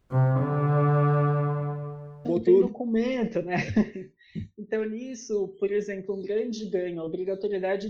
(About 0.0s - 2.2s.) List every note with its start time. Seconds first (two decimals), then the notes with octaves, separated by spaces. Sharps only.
0.11 C3
0.40 D3